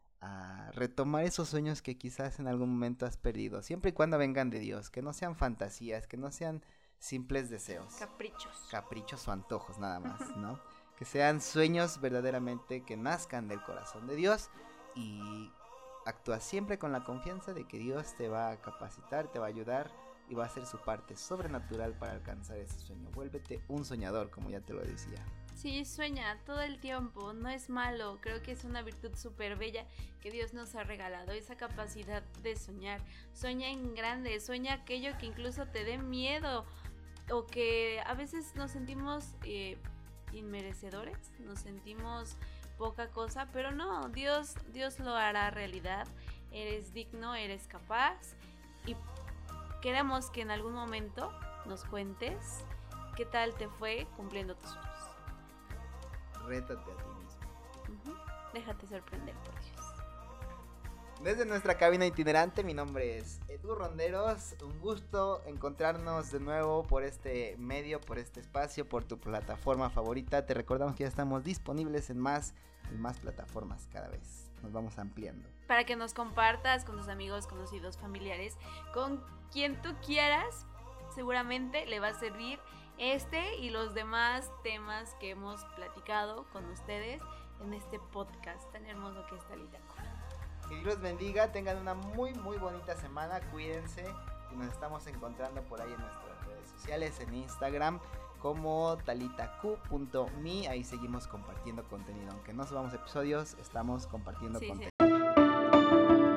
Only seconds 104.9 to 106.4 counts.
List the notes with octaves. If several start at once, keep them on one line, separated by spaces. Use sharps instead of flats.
E4 E5
D4 D5
D4 D5
E4
E4